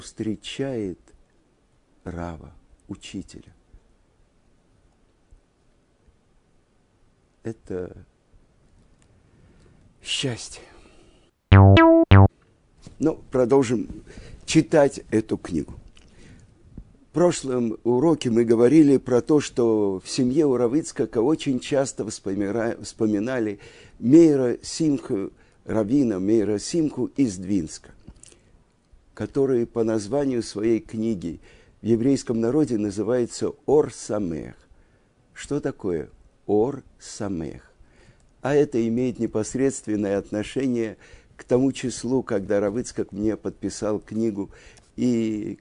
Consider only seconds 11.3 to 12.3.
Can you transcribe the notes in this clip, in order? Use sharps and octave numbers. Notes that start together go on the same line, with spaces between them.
G2
E4
G2